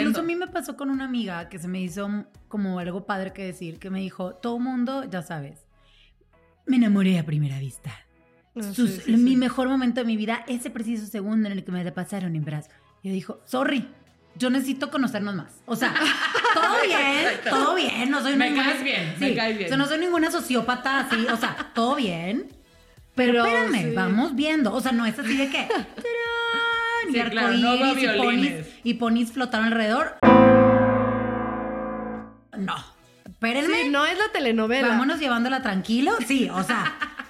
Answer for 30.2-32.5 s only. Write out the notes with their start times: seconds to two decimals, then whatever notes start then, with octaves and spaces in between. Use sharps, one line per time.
30.23 A1 A2 B3 C4 C5 B5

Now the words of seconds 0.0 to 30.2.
incluso a mí me pasó con una amiga que se me hizo como algo padre que decir, que me dijo, todo mundo, ya sabes, me enamoré a primera vista. Sus- sí, sí, mi sí. mejor momento de mi vida, ese preciso segundo en el que me pasaron en brazos. Y yo dijo, sorry, yo necesito conocernos más. O sea, todo bien, todo bien, no soy Me ninguna- caes bien, me caes bien. O sea, no soy ninguna sociópata así, o sea, todo bien. Pero, Pero, espérame, sí. vamos viendo. O sea, no es así de que. Sí, y claro, no arcoíris y ponis, y ponis flotaron alrededor.